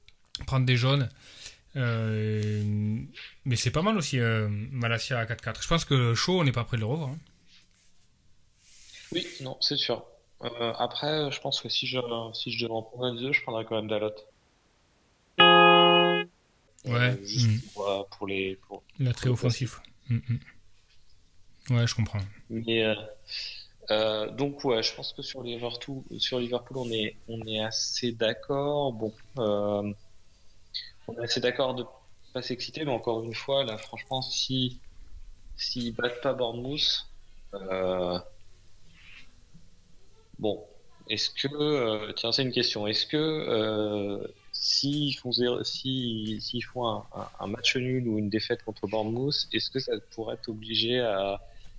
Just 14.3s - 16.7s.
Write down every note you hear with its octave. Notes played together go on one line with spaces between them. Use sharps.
F3 G#4